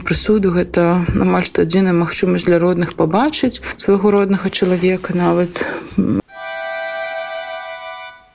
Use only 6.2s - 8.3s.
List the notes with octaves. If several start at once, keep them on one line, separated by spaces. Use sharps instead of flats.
E5 F#5 G5 B5 D6